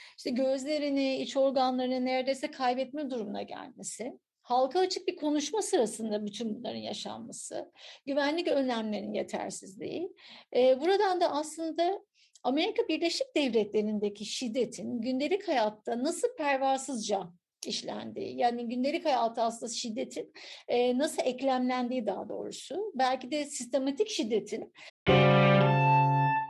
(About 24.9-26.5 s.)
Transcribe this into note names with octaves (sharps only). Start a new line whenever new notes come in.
C#3 G3 F#4 C5
A5